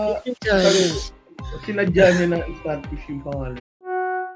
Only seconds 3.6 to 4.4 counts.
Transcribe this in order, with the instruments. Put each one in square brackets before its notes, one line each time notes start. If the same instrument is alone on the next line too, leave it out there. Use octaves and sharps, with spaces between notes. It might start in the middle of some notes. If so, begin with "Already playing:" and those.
[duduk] F#4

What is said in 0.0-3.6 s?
Challenge. sinadya niya na starfish yung pangalan.